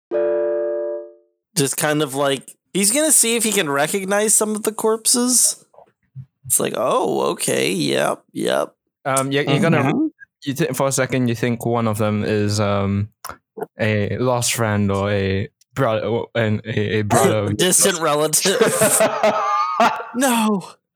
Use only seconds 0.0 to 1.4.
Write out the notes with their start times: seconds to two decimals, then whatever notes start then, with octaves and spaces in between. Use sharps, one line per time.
0.11 F4 A4 D5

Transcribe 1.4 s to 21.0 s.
just kind of like he's gonna see if he can recognize some of the corpses. It's like, oh, okay, yep, yep. Um, you're, you're gonna Mhm. you th- for a second you think one of them is um a lost friend or a brother and a, a brother distant relative. no,